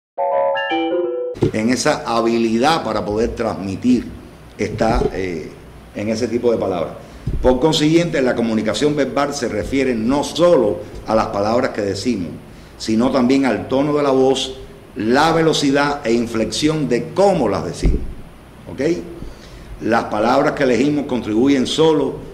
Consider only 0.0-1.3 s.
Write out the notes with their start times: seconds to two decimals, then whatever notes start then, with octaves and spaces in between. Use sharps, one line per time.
0.17 B4 C#5 F5 G5 A5
0.31 C#5 D#5 F5 A5 B5
0.53 G5 A5 E6 G#6 A6 F7
0.70 E4 B4 G5 D7 F#7 G7
0.91 F4 F#4 C5
1.04 B4